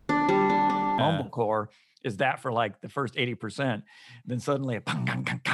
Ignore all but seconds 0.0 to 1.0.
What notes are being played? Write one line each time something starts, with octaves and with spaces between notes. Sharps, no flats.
D4
G3
D4
D4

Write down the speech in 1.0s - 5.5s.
mumblecore is that for like the first 80%. Then suddenly a